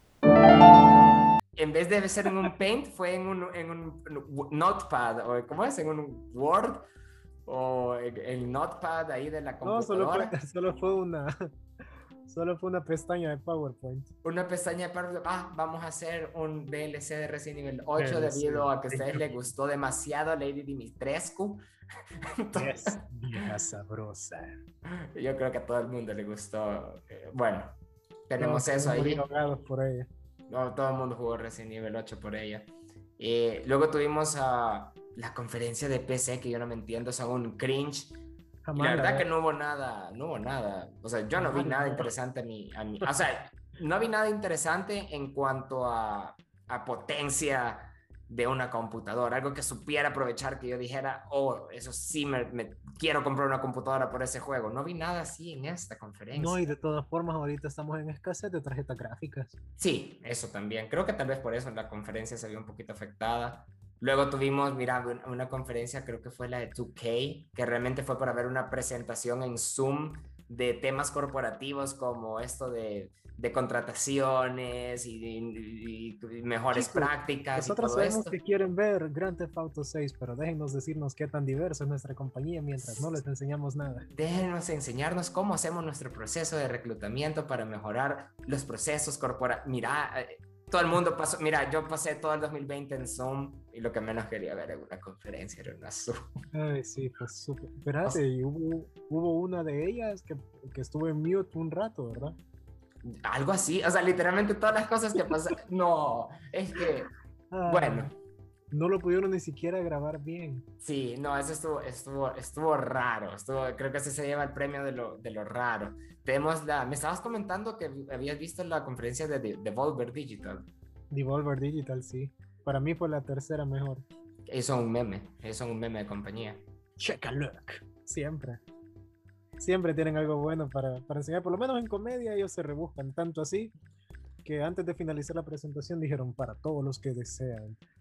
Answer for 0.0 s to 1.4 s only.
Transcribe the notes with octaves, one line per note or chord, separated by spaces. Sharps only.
E2 D3 A3 D4 D5
E5
G5
F5
A5
A5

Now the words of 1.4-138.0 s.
en vez de ser en un Paint, fue en un, en un Notepad, o ¿cómo es? En un Word, o el, el Notepad ahí de la No, solo computadora. fue, solo fue una solo fue una pestaña de PowerPoint. Una pestaña para, ah, vamos a hacer un DLC de Resident Evil 8 DLC. debido a que a ustedes les gustó demasiado Lady Dimitrescu. Entonces, vieja sabrosa. yo creo que a todo el mundo le gustó. eh, bueno, tenemos eso ahí. por ella. No, todo el mundo jugó Resident Evil 8 por ella. Eh, luego tuvimos a la conferencia de PC que yo no me entiendo, son un cringe. Y Jamás la verdad la- que no hubo nada, no hubo nada. O sea, yo no vi nada interesante a mí, a mí. O sea, no vi nada interesante en cuanto a, a potencia de una computadora, algo que supiera aprovechar que yo dijera, oh, eso sí, me, me quiero comprar una computadora por ese juego. No vi nada así en esta conferencia. No, y de todas formas, ahorita estamos en escasez de tarjetas gráficas. Sí, eso también. Creo que tal vez por eso la conferencia se vio un poquito afectada. Luego tuvimos, mira, un- una conferencia, creo que fue la de 2K, que realmente fue para ver una presentación en Zoom de temas corporativos como esto de, de contrataciones y, y- y mejores Chicos, prácticas y Nosotros todo sabemos esto. que quieren ver Grand Theft Auto 6, pero déjennos decirnos qué tan diversa es nuestra compañía mientras no les enseñamos nada. Déjenos enseñarnos cómo hacemos nuestro proceso de reclutamiento para mejorar los procesos corporativos. Mira, eh, todo el mundo pasó, mira, yo pasé todo el 2020 en Zoom y lo que menos quería ver era una conferencia, era una Zoom. Ay, sí, pues súper. Espérate, y hubo, hubo una de ellas que, que estuvo en mute un rato, ¿verdad? Algo así, o sea, literalmente todas las cosas que pasan. No, es que, Ah, bueno, No lo pudieron ni siquiera grabar bien. sí, no, eso estuvo, estuvo, estuvo raro. Estuvo, creo que ese se lleva el premio de lo, de lo raro. Tenemos la, me estabas comentando que habías visto la conferencia de De- Devolver Digital. Devolver Digital, sí. Para mí fue la tercera mejor. Eso es un meme, eso es un meme de compañía. Check a look. Siempre. Siempre tienen algo bueno para, para enseñar. Por lo menos en comedia ellos se rebuscan tanto así que antes de finalizar la presentación dijeron para todos los que desean.